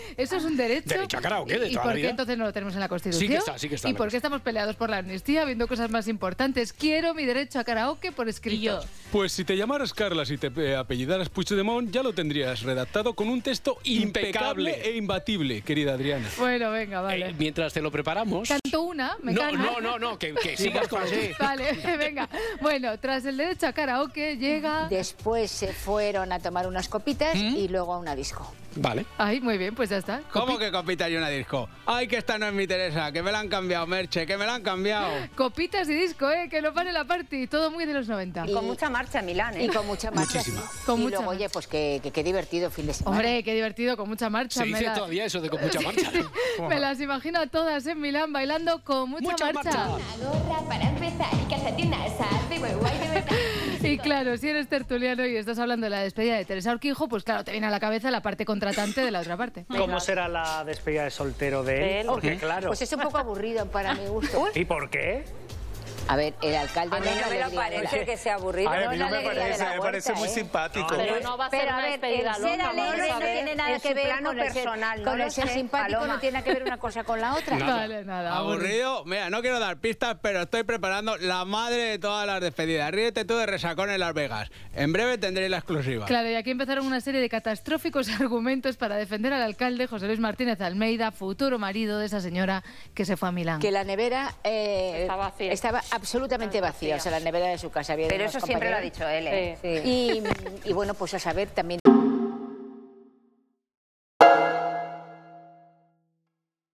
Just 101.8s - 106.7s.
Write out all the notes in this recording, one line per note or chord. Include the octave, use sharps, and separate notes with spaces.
A#3 C4 G4 G#4
E3 C#5 F5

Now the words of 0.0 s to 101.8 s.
Eso es un derecho. Derecho a karaoke de ¿Y por qué entonces no lo tenemos en la Constitución? Sí que está, sí que está ¿Y por qué estamos peleados por la amnistía, viendo cosas más importantes? Quiero mi derecho a karaoke por escrito. Pues si te llamaras Carlas y te eh, apellidaras Puigdemont, ya lo tendrías redactado con un texto impecable, e imbatible, querida Adriana. Bueno, venga, vale. Eh, mientras te lo preparamos. Canto una, me No, no, no, no, que, que sigas con Vale, venga. Bueno, tras el derecho a karaoke llega... Después se fueron a tomar unas copitas y luego a una disco. Vale. Ay, muy bien, pues ya está. ¿Cómo que copita y una disco? Ay, que esta no es mi Teresa, que me la han cambiado, Merche, que me la han cambiado. Copitas y disco, ¿eh? Que no pare la party. Todo muy de los 90. Y con mucha marcha en Milán, ¿eh? Y con mucha marcha. Muchísima. sí. Con y mucha luego, oye, pues que, que, qué divertido fin de semana. Hombre, qué divertido, con mucha marcha. Se me dice la- todavía eso de con mucha marcha. Me las imagino a todas en Milán bailando con mucha, marcha. gorra para empezar y calcetines de muy guay de verdad. Y claro, si eres tertuliano y estás hablando de la despedida de Teresa Urquijo, pues claro, te viene a la cabeza la parte contratante de la otra parte. ¿Cómo será la despedida de soltero de él? Porque claro. Pues es un poco aburrido para mi gusto. ¿Y por qué? A ver, el alcalde A mí no me lo parece que sea aburrido. A ver, a No mí no me parece, me parece muy ¿eh? simpático. Pero no va a ser una despedida loca, alegre no tiene nada que ver con personal, con simpático no tiene que ver una cosa con la otra. Vale, nada. Aburrido. Mira, no quiero dar pistas, pero estoy preparando la madre de todas las despedidas. Ríete tú de resacón en Las Vegas. En breve tendréis la exclusiva. Claro, y aquí empezaron una serie de catastróficos argumentos para defender al alcalde José Luis Martínez Almeida, futuro marido de esa señora que se fue a Milán. Que la nevera eh, estaba absolutamente vacía, o sea, la nevera de su casa. Había Pero eso siempre lo ha dicho él, ¿eh? Y, y bueno, pues a saber también.